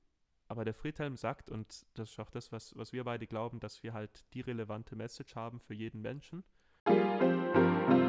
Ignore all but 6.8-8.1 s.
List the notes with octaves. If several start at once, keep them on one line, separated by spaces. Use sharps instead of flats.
G3 A#3 F4 G#4
F3 C4 G4 C5
G2 F3 C4 G4 A#4
C3 G3 C4 F4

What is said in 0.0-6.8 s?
aber der Friedhelm sagt, und das ist auch das, was, was wir beide glauben, dass wir halt die relevante Message haben für jeden Menschen,